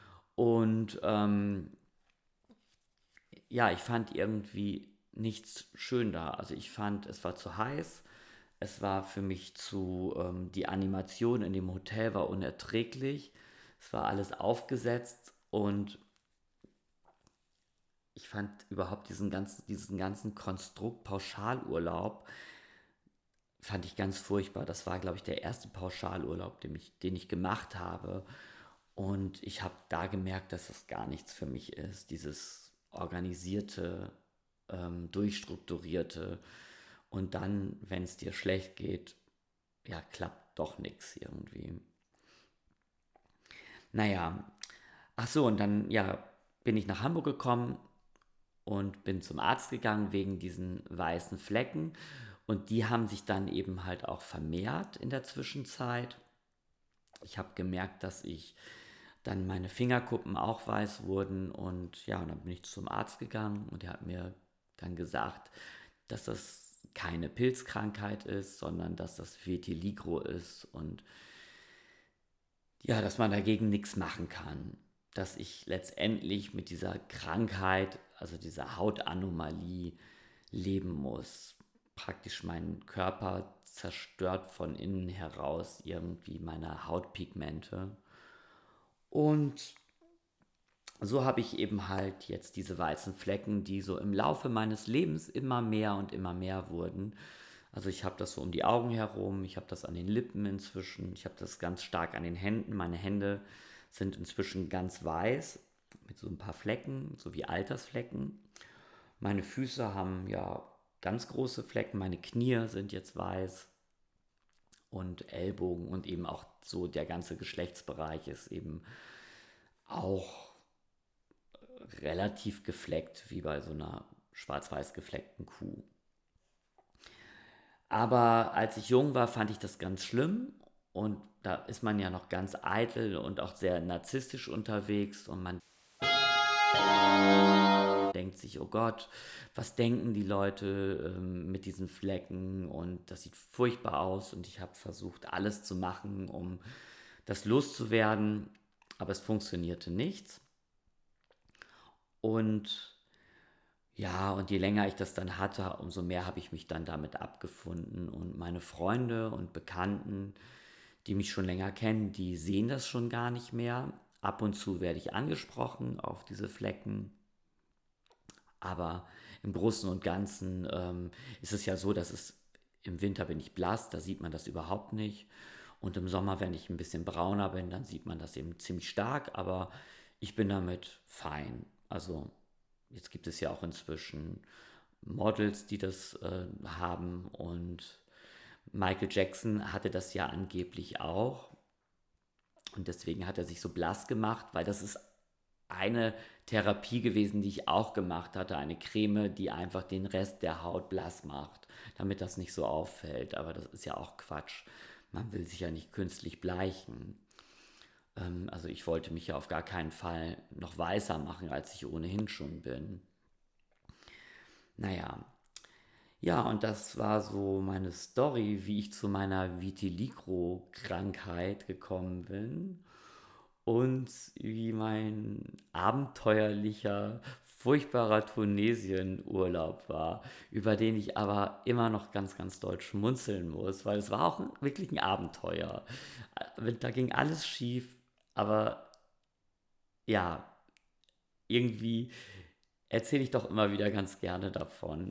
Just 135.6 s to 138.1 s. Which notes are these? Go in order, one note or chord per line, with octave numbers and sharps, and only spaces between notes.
G#4 F5 G#5
G2 D#5 A#5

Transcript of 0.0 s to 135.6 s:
Und ähm, ja, ich fand irgendwie nichts schön da. Also ich fand, es war zu heiß. Es war für mich zu, ähm, die Animation in dem Hotel war unerträglich. Es war alles aufgesetzt und ich fand überhaupt diesen ganzen, diesen ganzen Konstrukt Pauschalurlaub fand ich ganz furchtbar. Das war, glaube ich, der erste Pauschalurlaub, den ich, den ich gemacht habe. Und ich habe da gemerkt, dass das gar nichts für mich ist. Dieses organisierte, ähm, durchstrukturierte. Und dann, wenn es dir schlecht geht, ja, klappt doch nichts irgendwie. Naja, ach so, und dann, ja, bin ich nach Hamburg gekommen und bin zum Arzt gegangen wegen diesen weißen Flecken. Und die haben sich dann eben halt auch vermehrt in der Zwischenzeit. Ich habe gemerkt, dass ich dann meine Fingerkuppen auch weiß wurden und ja, und dann bin ich zum Arzt gegangen und er hat mir dann gesagt, dass das keine Pilzkrankheit ist, sondern dass das Vitiligo ist und ja, dass man dagegen nichts machen kann. Dass ich letztendlich mit dieser Krankheit, also dieser Hautanomalie, leben muss. Praktisch mein Körper zerstört von innen heraus irgendwie meine Hautpigmente. Und so habe ich eben halt jetzt diese weißen Flecken, die so im Laufe meines Lebens immer mehr und immer mehr wurden. Also ich habe das so um die Augen herum, ich habe das an den Lippen inzwischen, ich habe das ganz stark an den Händen. Meine Hände sind inzwischen ganz weiß mit so ein paar Flecken, so wie Altersflecken. Meine Füße haben ja ganz große Flecken, meine Knie sind jetzt weiß und Ellbogen und eben auch so der ganze Geschlechtsbereich ist eben auch relativ gefleckt, wie bei so einer schwarz-weiß gefleckten Kuh. Aber als ich jung war, fand ich das ganz schlimm. Und da ist man ja noch ganz eitel und auch sehr narzisstisch unterwegs und man